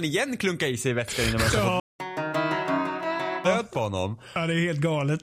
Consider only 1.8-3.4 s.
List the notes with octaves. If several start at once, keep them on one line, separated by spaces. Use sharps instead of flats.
F#3
D#3
D#3 E4
F#3
F#2 D#4
F#3
F#3 E4
F#3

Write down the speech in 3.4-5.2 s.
fått död på honom. Ja, det är helt galet.